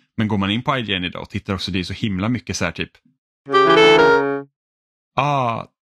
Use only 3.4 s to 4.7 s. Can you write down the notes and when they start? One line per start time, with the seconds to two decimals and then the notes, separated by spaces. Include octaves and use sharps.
3.49 C#3 G4
3.64 E3 G4
3.75 A4
3.81 D2
3.97 C#3 A#4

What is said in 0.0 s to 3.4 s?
Men går man in på IGN idag och tittar också, det är så himla mycket så här typ,